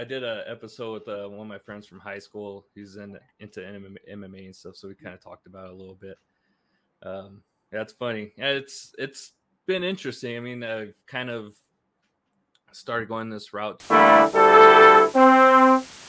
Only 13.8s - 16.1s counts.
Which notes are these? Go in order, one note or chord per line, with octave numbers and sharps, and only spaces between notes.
D3 E3 G3 A3 A#3 E4
D2 G3 E4 A4
C4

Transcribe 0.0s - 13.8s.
did a episode with uh, one of my friends from high school. He's in into MMA, and stuff, so we kind of talked about it a little bit. Um, yeah, it's funny. Yeah, it's it's been interesting. I mean, I've kind of started going this route